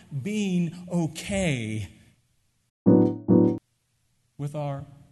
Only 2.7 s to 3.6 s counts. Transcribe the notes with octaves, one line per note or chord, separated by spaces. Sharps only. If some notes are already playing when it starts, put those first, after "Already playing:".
A2 F#3 B3 D4
A2 F#3 B3 D4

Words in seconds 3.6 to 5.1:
with our